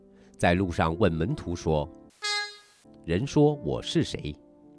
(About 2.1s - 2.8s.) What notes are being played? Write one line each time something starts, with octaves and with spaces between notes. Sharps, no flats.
G#4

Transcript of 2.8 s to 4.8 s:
：“人说我是谁？”